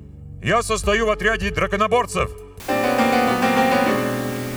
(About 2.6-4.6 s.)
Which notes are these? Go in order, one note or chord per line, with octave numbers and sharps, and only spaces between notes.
A#2 G3 C4 D4
B3 C#4
A#3 C4
B3
A#2 F#3 B3
A#3 C4
A#3 C4
B3 C#4
B2 G#3 C4 D4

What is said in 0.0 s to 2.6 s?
«Я состою в отряде драконоборцев!»